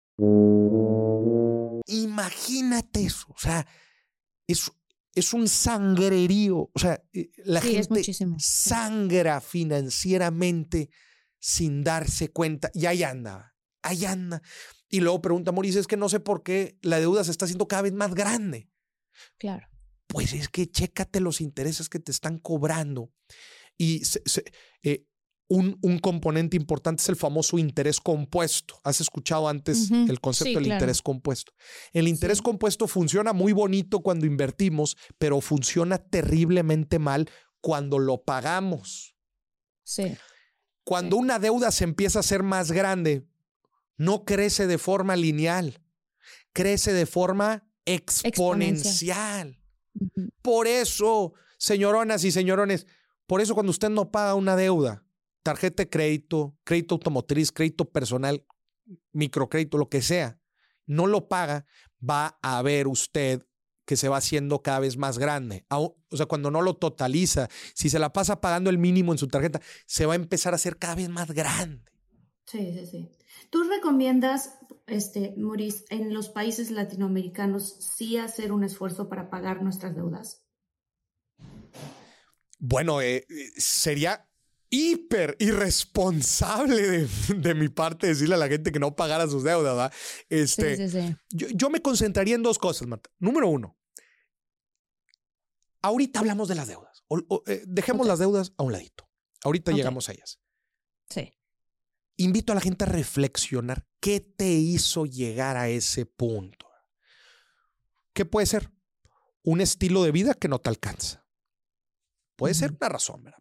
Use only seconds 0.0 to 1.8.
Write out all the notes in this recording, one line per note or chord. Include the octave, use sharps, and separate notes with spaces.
G#2
A2
A#2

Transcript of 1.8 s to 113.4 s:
Imagínate eso. O sea, es, es un sangrerío. O sea, eh, la Sí, gente sangra financieramente sin darse cuenta. Y ahí anda, ahí anda. Y luego pregunta Mauricio, es que no sé por qué la deuda se está haciendo cada vez más grande. Claro. Pues es que chécate los intereses que te están cobrando. Y se- se- eh, un, un componente importante es el famoso interés compuesto. ¿Has escuchado antes el concepto Sí, del claro. interés compuesto? El interés Sí. compuesto funciona muy bonito cuando invertimos, pero funciona terriblemente mal cuando lo pagamos. Sí. Cuando Sí. una deuda se empieza a ser más grande, no crece de forma lineal, crece de forma exponencial. Por eso, señoronas y señorones, por eso cuando usted no paga una deuda, tarjeta de crédito, crédito automotriz, crédito personal, microcrédito, lo que sea, no lo paga, va a ver usted que se va haciendo cada vez más grande. O sea, cuando no lo totaliza, si se la pasa pagando el mínimo en su tarjeta, se va a empezar a hacer cada vez más grande. Sí, sí, sí. ¿Tú recomiendas, este, Maurice, en los países latinoamericanos sí hacer un esfuerzo para pagar nuestras deudas? Bueno, eh, sería hiper irresponsable de, de, mi parte decirle a la gente que no pagara sus deudas. ¿verdad? Este, Sí, sí, sí. Yo, yo me concentraría en dos cosas, Marta. Número uno, ahorita hablamos de las deudas. O- o, eh, dejemos las deudas a un ladito. Ahorita llegamos a ellas. Sí. Invito a la gente a reflexionar qué te hizo llegar a ese punto. ¿Qué puede ser? Un estilo de vida que no te alcanza. Puede ser una razón ¿verdad?